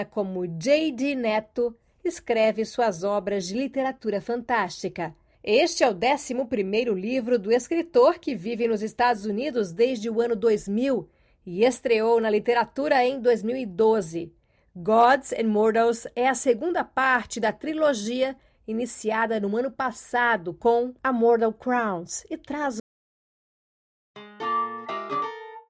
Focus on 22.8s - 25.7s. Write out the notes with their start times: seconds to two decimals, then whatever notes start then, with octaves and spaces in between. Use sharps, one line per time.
24.16 G#3
24.40 A#2 A#3 F4 A4
24.88 G#3 F4 G4 A#4 E5
25.10 F#3 G#3 D4 G#4
25.22 A4 A#4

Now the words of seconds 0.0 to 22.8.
como J.D. Neto escreve suas obras de literatura fantástica. Este é o 11 livro do escritor que vive nos Estados Unidos desde o ano 2000 e estreou na literatura em 2012. Gods and Mortals é a segunda parte da trilogia iniciada no ano passado com A Mortal Crowns e traz